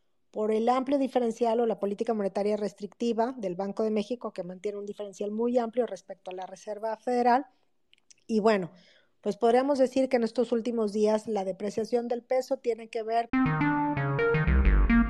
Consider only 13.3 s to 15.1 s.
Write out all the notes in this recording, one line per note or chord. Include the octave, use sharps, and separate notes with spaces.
C4
D#3
D4
C#3
A#4
D#3
C2
G1
A#3